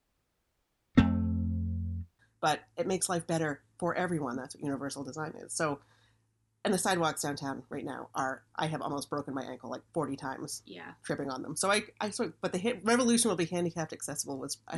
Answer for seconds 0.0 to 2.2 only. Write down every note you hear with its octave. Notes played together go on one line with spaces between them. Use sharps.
F2 A3 C4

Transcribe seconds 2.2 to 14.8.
but it makes life better for everyone. That's what universal design is. So, and the sidewalks downtown right now are, I have almost broken my ankle like 40 times yeah, tripping on them. So I, I sort of, but the hit, revolution will be handicapped accessible was, I